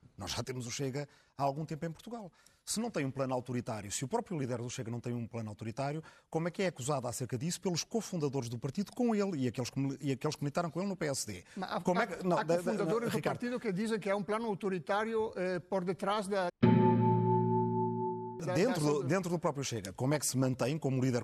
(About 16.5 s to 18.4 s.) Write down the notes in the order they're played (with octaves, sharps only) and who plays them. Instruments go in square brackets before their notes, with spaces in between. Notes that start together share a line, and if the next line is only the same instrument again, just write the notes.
[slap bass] A#2 F3 G#3 [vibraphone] F#4 A5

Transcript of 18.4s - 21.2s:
da dentro, dessa- do, dentro do próprio Chega, como é que se mantém como líder